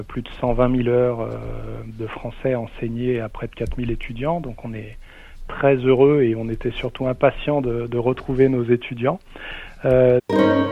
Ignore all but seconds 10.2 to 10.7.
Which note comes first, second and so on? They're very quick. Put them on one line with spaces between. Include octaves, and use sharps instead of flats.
A#4 D#4 C5 C#4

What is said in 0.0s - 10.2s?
plus de 120 000 heures euh, de français enseignées à près de 4 000 étudiants. Donc, on est très heureux et on était surtout impatient de, retrouver nos étudiants. Euh,